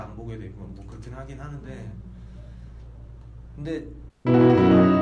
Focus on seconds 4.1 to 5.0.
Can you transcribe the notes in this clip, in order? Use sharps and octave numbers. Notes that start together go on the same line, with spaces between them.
B2 E4
F#4
E4
F#4
F#2 E4
D#4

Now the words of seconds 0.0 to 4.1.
안 보게 되고 뭐 그렇긴 하긴 하는데 근데